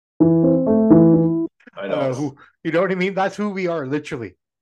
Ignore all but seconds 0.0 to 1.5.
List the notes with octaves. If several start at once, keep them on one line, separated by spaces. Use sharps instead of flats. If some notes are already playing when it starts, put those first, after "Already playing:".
E3
C4
A3
E3
E4